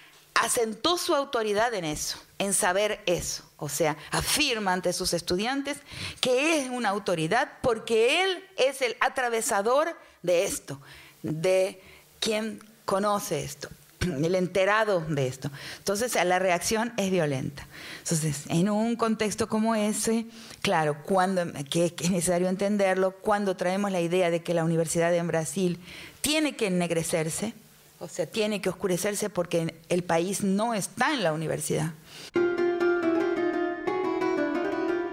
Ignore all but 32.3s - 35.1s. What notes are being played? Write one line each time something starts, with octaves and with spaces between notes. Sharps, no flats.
F4 G4
F4 G4
F4 G4
E4 F#4
G#4
F4 G4
D#4 F4
D#4 F4
F#4 G#4
E4 F#4
E4 F#4
D4 E4
D#4 F4
G4
E4 F#4
F4 G4